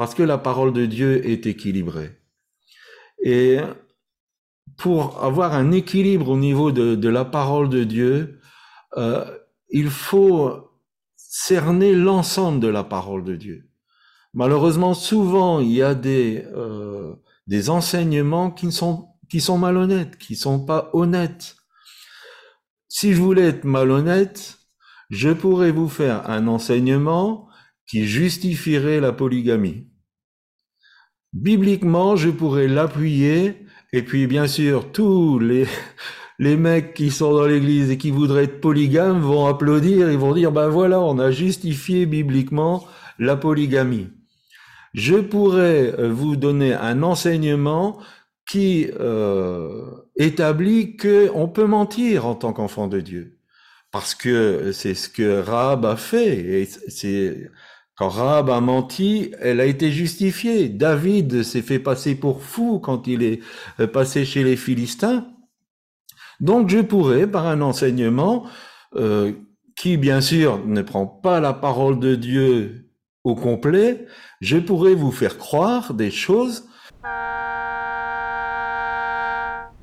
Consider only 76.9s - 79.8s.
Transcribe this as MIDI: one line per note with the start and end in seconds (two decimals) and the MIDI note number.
77.05 79.65 58
77.05 79.65 79